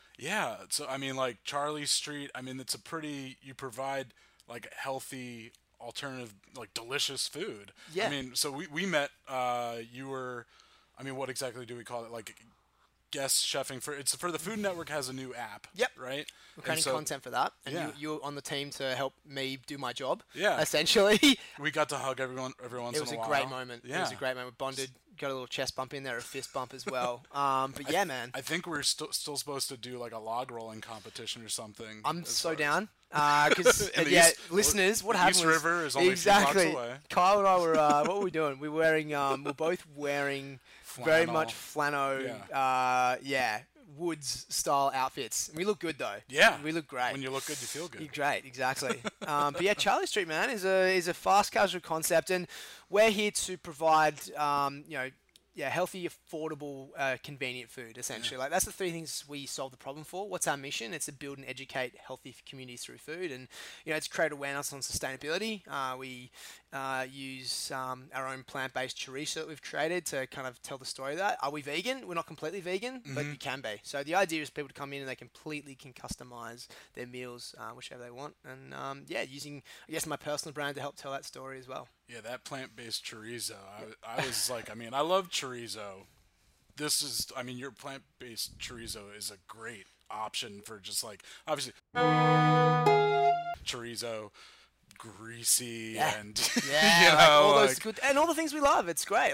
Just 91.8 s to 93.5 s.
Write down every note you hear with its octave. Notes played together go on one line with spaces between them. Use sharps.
D#3 B3 B4
G#4 F5